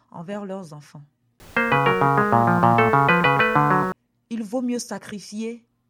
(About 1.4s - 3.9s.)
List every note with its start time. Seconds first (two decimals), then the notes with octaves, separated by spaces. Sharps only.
1.57 A#3 C5
1.72 C#3 B4
1.86 F#3 A#4
2.01 C#3
2.18 G#3
2.32 A#2
2.47 F3
2.63 A#2
2.78 A3 A4
2.93 C#3
3.09 F3 B4
3.24 C#3 B4
3.39 A3 B4
3.55 D3
3.71 F#3